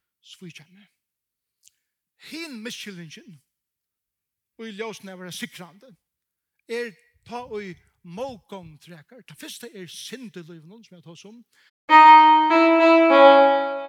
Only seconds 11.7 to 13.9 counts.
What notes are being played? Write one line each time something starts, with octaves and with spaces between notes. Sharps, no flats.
D#4
E4
E4
C#4